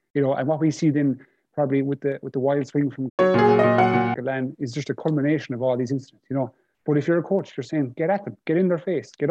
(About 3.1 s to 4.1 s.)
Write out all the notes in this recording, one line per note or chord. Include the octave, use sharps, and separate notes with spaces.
F#3 C#5
A#2 G#4
F#3
A#2 D#5
F#3 F#5
A#2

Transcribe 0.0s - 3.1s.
You know, and what we see then probably with the with the wild swing from